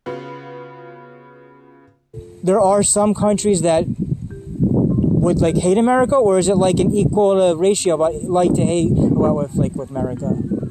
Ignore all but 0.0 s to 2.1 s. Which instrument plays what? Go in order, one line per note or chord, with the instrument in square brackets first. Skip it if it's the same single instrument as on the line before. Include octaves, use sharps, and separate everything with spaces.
[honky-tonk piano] C#3 B3 F4 F#4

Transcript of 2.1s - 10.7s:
there are some countries that would like hate America, or is it like an equal uh, ratio about like to hate well, with like with America?